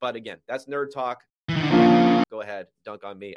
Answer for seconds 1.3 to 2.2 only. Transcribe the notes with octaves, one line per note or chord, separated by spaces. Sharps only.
E3
D#3
D3
C#3 F3 A#3 D4 F4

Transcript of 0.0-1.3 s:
But again, that's nerd talk.